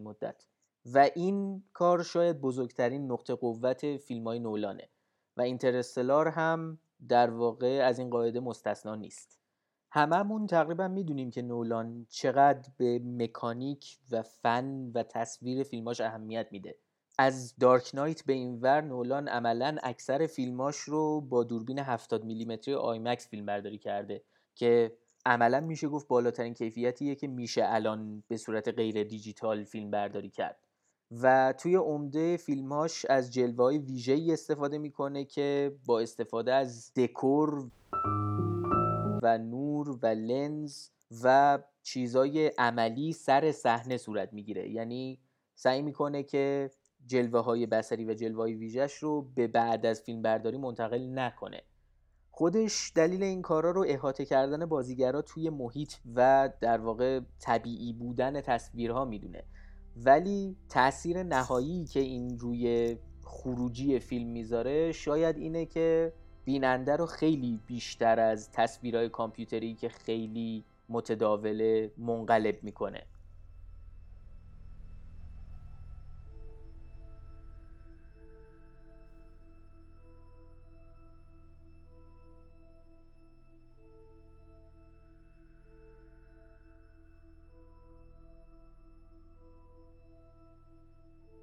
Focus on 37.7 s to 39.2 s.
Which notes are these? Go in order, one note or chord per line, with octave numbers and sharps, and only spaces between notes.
E6
G#2 D6
F3
D6
A1 E6
G#3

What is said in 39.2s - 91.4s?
و نور و لنز و چیزای عملی سر صحنه صورت می‌گیره. یعنی سعی می‌کنه که جلوه های بسری و جلوه های ویژش رو به بعد از فیلم برداری منتقل نکنه. خودش دلیل این کارا رو احاطه کردن بازیگرا توی محیط و در واقع طبیعی بودن تصویرها می‌دونه. ولی تاثیر نهایی که این روی خروجی فیلم می‌ذاره شاید اینه که بیننده رو خیلی بیشتر از تصویرهای کامپیوتری که خیلی متداوله منقلب می‌کنه.